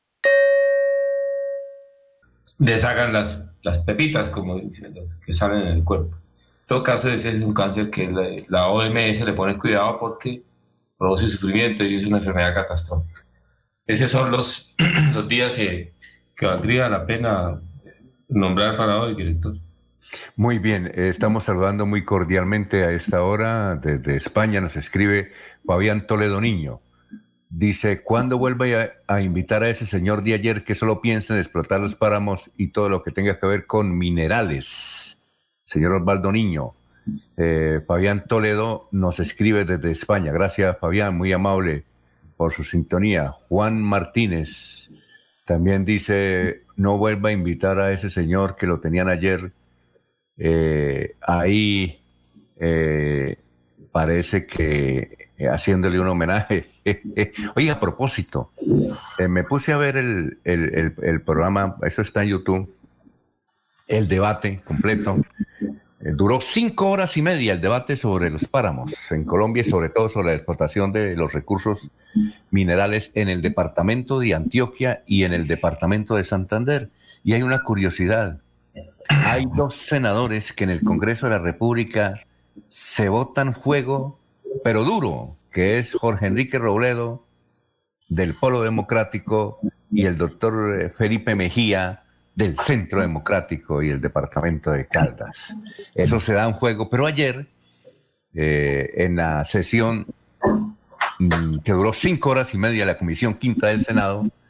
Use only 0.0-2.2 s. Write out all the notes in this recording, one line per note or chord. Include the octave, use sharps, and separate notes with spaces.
C#5 A#6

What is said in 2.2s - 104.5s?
deshagan las, las pepitas, como dicen los que salen en el cuerpo. En todo caso, ese es un cáncer que la, OMS le pone cuidado porque produce sufrimiento y es una enfermedad catastrófica. Esos son los, los días eh, que valdría la pena nombrar para hoy, director. Muy bien, eh, estamos saludando muy cordialmente a esta hora. Desde España nos escribe Fabián Toledo Niño. Dice, ¿cuándo vuelve a, a invitar a ese señor de ayer que solo piensa en explotar los páramos y todo lo que tenga que ver con minerales? Señor Osvaldo Niño. Eh, Fabián Toledo nos escribe desde España. Gracias, Fabián, muy amable por su sintonía. Juan Martínez también dice, no vuelva a invitar a ese señor que lo tenían ayer eh, ahí eh, parece que haciéndole un homenaje. Oiga, a propósito, eh, me puse a ver el, el- el- el programa, eso está en YouTube, el debate completo. Eh, duró cinco horas y media el debate sobre los páramos en Colombia y sobre todo sobre la explotación de los recursos minerales en el departamento de Antioquia y en el departamento de Santander. Y hay una curiosidad. Hay dos senadores que en el Congreso de la República se votan fuego, pero duro, que es Jorge Enrique Robledo del Polo Democrático y el doctor eh, Felipe Mejía del Centro Democrático y el Departamento de Caldas. Eso se da un juego, pero ayer, eh, en la sesión mm, que duró cinco horas y media la Comisión Quinta del Senado